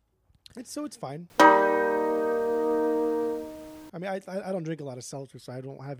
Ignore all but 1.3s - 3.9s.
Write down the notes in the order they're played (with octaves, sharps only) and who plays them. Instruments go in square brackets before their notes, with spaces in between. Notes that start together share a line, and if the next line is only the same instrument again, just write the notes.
[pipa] G3 [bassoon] A#3 [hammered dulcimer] D#4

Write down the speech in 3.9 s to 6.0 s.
I mean, I I, I don't drink a lot of seltzer, so I don't have